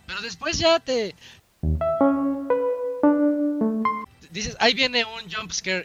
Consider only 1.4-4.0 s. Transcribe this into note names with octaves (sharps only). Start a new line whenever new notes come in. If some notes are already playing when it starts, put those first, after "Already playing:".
D#2
E5
C#4
B4
D4
A3
C6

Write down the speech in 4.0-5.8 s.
Dices, ahí viene un jump scare.